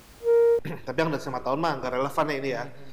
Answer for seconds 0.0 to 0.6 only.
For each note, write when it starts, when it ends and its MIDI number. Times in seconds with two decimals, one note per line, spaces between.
0.23 0.56 70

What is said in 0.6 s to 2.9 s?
Tapi yang udah lima tahun mah nggak relevan ya ini ya.